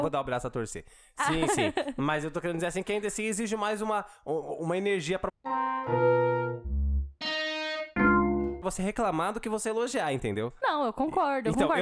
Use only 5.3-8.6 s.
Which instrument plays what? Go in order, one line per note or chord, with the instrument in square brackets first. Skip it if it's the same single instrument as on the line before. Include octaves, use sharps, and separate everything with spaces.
[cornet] C4 [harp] A#5
[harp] B2 F4 [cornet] A#4
[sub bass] C#2
[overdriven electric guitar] D#4
[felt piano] C#2 D4 C7 [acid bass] F4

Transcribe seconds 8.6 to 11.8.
você reclamar do que você elogiar, entendeu? Não, eu concordo, eu Então, concordo.